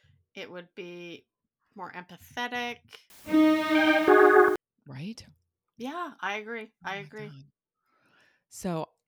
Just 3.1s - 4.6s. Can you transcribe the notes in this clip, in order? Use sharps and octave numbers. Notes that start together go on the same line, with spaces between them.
D#4
G5
F#4 G#4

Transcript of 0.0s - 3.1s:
It would be more empathetic.